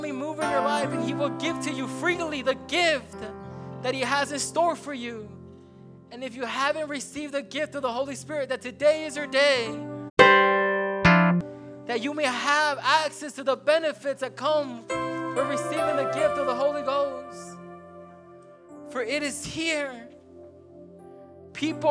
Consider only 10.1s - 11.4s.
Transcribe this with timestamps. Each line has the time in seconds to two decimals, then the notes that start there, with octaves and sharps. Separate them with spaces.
10.19 G3 C5
11.05 F3 D4 E4 F4